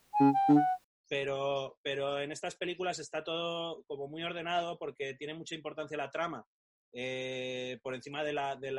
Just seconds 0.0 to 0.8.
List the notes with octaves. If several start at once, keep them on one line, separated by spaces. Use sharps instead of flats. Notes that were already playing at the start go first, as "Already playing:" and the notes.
G#5
C#3
G5
D3
F#5